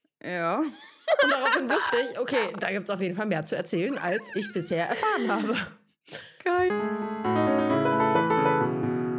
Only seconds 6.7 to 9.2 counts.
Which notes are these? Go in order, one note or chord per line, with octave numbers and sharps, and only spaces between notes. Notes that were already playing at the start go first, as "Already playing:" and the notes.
Already playing: G#3 G#4
A3
A3
A2 F#4
D#4
A2 C#4
D#4
C#3 E4
B4
A3
A4
E3 B4
A4
C#3
B4
B2
B2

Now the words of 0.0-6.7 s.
Ja. Und daraufhin wusste ich, okay, da gibt es auf jeden Fall mehr zu erzählen, als ich bisher erfahren habe. Geil.